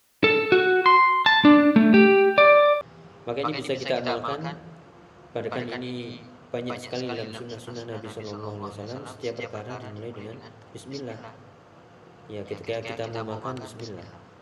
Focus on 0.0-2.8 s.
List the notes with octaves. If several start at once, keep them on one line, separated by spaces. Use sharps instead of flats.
A4
F#4
C6
A5
D4
A3
G4
D5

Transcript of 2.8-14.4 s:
maka ini bisa kita amalkan pada kan ini banyak sekali dalam sunnah-sunnah Nabi Shallallahu Alaihi Wasallam setiap perkara dimulai dengan Bismillah. ya ketika kita mau makan Bismillah.